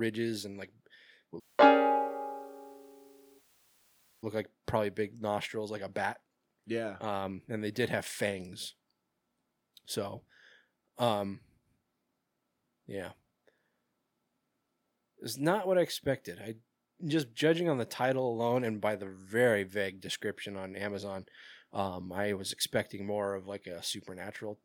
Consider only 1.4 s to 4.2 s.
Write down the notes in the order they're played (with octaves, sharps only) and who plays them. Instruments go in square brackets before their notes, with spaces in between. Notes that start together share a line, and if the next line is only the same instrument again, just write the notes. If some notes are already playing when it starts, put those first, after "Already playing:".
[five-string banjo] C#4 G4 G#4 A#4 D5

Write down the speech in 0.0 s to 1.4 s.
ridges and like what